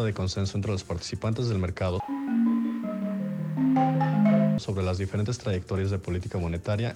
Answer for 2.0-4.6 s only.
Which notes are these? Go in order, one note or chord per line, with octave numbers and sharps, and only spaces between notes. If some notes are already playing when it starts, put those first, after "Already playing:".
Already playing: G#5
C#4
A#3
D4
D4
G3
G3
D#3
D#3
C4
D#3 G5
D#3
G#5
G#3
E5
D#3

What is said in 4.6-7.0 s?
sobre las diferentes trayectorias de política monetaria